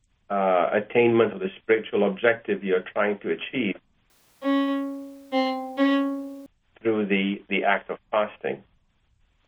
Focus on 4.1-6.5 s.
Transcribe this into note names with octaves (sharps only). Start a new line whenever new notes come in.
C#4
C4
C#4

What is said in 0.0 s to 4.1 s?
uh, attainment of the spiritual objective you're trying to achieve